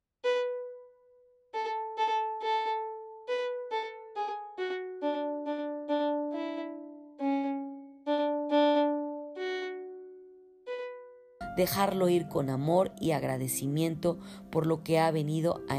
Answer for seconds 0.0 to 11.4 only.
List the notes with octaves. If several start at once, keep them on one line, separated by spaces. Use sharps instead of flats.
B4
A4
A4
A4
B4
A4
G#4
F#4
D4
D4
D4
E4
C#4
D4
D4
F#4
B4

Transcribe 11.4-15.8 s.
dejarlo ir con amor y agradecimiento por lo que ha venido a